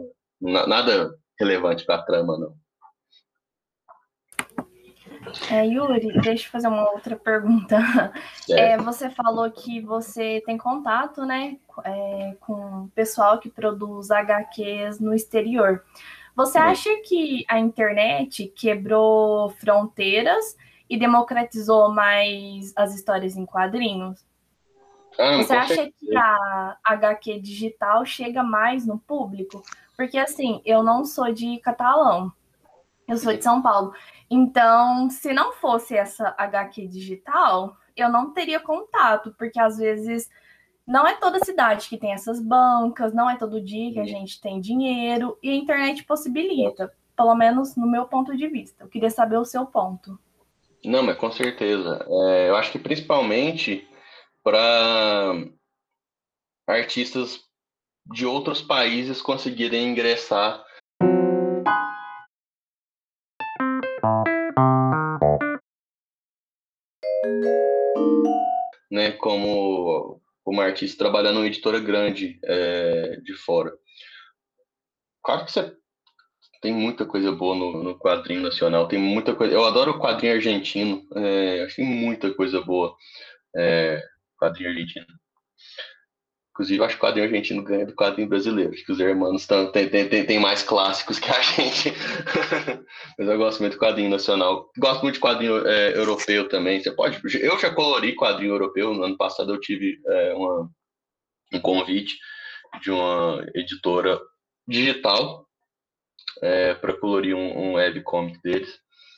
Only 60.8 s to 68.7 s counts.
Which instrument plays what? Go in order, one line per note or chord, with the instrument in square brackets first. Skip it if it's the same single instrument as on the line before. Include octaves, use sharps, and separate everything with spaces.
[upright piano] F3 F#3 C4 C5
G#5 B5 C6 D#6 F#6
[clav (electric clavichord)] A5
C4
C5
A2
E4
C3
D#3
D2
D4
[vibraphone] C5 D#5
A#3 G#4
G#4 B4 C#5 E5 F5
A3 C4 D4 D#4 A#4
F5 F#5